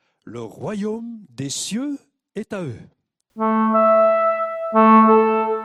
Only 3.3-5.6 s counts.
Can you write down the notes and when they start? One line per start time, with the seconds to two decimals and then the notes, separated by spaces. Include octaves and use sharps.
3.39 A3
3.74 E5
4.75 A3
5.07 A4